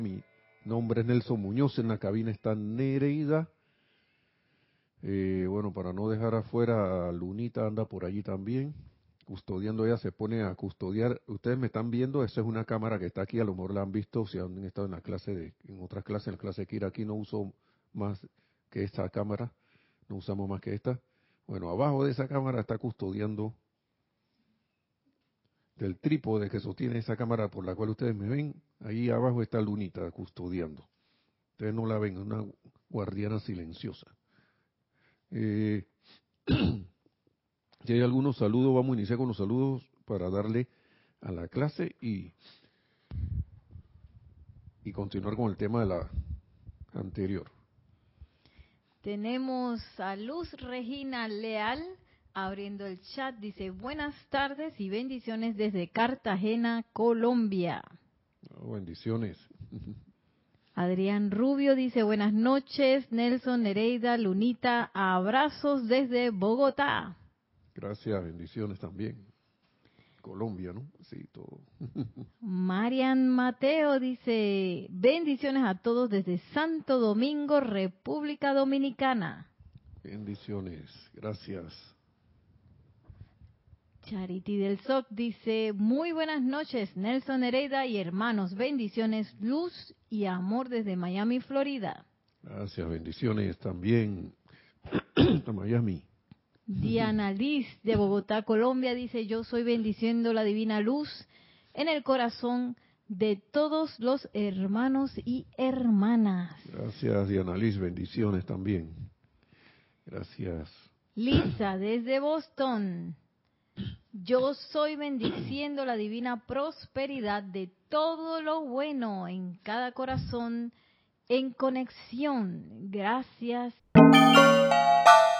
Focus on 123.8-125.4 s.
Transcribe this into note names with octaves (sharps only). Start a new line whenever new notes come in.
E3 A#3 C#4
G5 D#6 A6 D7 G7
C#5 C#6 F6 F7
F5 G#5
E5 F5 A5 D6 E6 F#6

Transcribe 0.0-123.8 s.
Mi nombre es Nelson Muñoz, en la cabina está Nereida. Eh, bueno, para no dejar afuera, Lunita anda por allí también, custodiando, ella se pone a custodiar. Ustedes me están viendo, esa es una cámara que está aquí, a lo mejor la han visto, si han estado en la clase de, en otras clases, en la clase de Kira, aquí no uso más que esta cámara, no usamos más que esta. Bueno, abajo de esa cámara está custodiando del trípode que sostiene esa cámara por la cual ustedes me ven, ahí abajo está Lunita custodiando. Ustedes no la ven, es una guardiana silenciosa. Eh, si hay algunos saludos, vamos a iniciar con los saludos para darle a la clase y, y continuar con el tema de la anterior. Tenemos a Luz Regina Leal abriendo el chat. Dice, buenas tardes y bendiciones desde Cartagena, Colombia. Oh, bendiciones. Adrián Rubio dice, buenas noches, Nelson, Nereida, Lunita, abrazos desde Bogotá. Gracias, bendiciones también. Colombia, ¿no? Sí, todo. Marian Mateo dice, bendiciones a todos desde Santo Domingo, República Dominicana. Bendiciones, gracias. Charity del SOC dice, muy buenas noches, Nelson Hereida y hermanos, bendiciones, luz y amor desde Miami, Florida. Gracias, bendiciones también a Miami. Diana Liz de Bogotá, Colombia dice, yo soy bendiciendo la divina luz en el corazón de todos los hermanos y hermanas. Gracias, Diana Liz, bendiciones también. Gracias. Lisa desde Boston. Yo soy bendiciendo la divina prosperidad de todo lo bueno en cada corazón en conexión. Gracias,